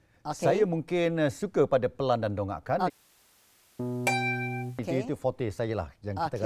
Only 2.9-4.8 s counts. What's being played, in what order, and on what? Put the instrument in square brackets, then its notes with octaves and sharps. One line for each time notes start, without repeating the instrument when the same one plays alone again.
[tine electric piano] B2
[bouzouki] G5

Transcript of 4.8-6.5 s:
Itu, Okey. itu forte saya lah yang kita Okey.